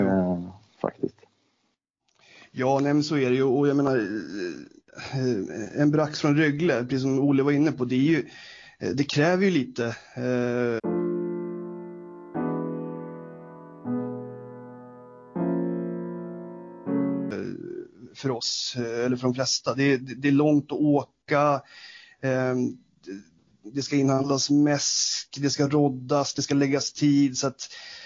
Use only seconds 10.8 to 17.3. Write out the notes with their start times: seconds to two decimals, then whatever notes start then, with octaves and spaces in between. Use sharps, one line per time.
10.84 F3 A3 D4 F4
12.34 E3 G#3 B3 D4 F#4
13.85 B2 G#3 B3
15.36 F3 A#3 C#4 E4
16.86 C#3 F#3 A3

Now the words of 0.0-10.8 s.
Eh, faktiskt. Ja, nej, så är det ju. Och jag menar, eh, en brax från Rögle, precis som Olle var inne på, det, är ju, eh, det kräver ju lite